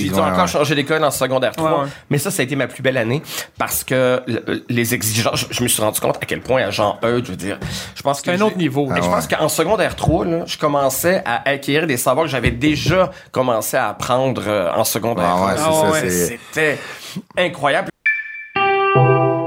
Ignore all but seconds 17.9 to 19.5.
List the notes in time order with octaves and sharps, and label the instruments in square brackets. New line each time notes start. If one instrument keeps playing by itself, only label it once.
[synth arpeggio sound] A6 D7
[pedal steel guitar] G4
[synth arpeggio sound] C3 [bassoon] E3